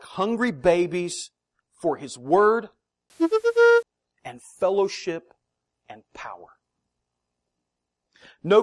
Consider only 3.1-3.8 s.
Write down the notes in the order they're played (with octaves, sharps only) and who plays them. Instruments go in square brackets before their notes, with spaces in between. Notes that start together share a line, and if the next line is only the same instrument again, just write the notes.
[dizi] E4
A4
A#4
A#4